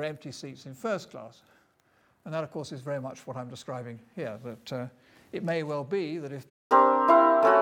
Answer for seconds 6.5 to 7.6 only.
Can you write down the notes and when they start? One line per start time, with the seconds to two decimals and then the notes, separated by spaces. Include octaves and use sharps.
6.71 C4 D4 G4 A#4
7.08 E4 F5 G5
7.43 A3 C#4 F#4